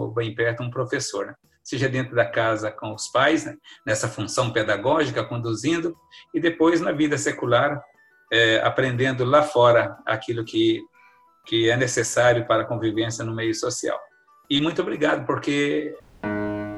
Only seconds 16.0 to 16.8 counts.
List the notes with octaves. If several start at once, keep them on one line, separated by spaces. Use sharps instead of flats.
G#2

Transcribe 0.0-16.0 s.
ou bem perto, um professor, né? seja dentro da casa com os pais, né? nessa função pedagógica, conduzindo, e depois na vida secular, é, aprendendo lá fora aquilo que, que é necessário para a convivência no meio social. E muito obrigado, porque